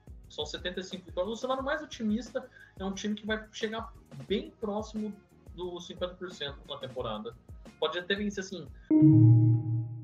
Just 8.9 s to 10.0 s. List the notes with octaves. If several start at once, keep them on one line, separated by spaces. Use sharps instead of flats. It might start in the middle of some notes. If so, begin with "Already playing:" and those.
D#4
D3
A#2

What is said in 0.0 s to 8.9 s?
São 75 vitórias. O cenário mais otimista é um time que vai chegar bem próximo dos 50% na temporada. Pode até vencer assim,